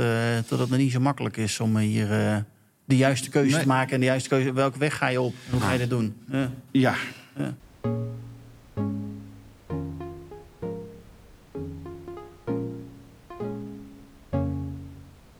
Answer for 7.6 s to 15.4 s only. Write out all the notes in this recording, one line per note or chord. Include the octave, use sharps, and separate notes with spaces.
A#2 A#3 C#4 G#4 C#5
G#2 G#3 C#4 G#4 C#5
F2 D#3 C#4 F4 A#4
F4
G#4
G#2 F3 G#3 C#4 F4 A#4
F2 D#3 C#4 G#4
F4
F4
G#4
A#2 F3 G#3 C#4 F4 A#4
F4
A#2 G#3 C#4 G#4
F2 C#3 A#3 C#4 G#4 C#5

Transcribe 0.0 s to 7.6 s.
eh dat het nog niet zo makkelijk is om hier eh, de juiste keuze Nee. te maken. En de juiste keuze, welke weg ga je op? Hoe ga je dat doen? Ja. Ja. Ja.